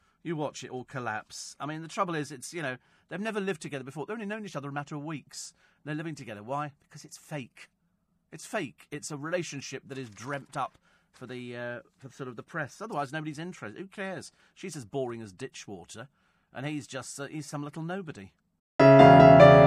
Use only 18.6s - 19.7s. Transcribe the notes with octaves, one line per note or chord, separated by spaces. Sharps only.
C#3 E5
E1 F5
E1 E5
C#3 D5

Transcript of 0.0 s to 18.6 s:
You watch it all collapse. I mean, the trouble is, it's, you know, they've never lived together before. They've only known each other a matter of weeks. They're living together. Why? Because it's fake. It's fake. It's a relationship that is dreamt up for the uh, for sort of the press. Otherwise, nobody's interested. Who cares? She's as boring as ditch water, and he's just uh, he's some little nobody.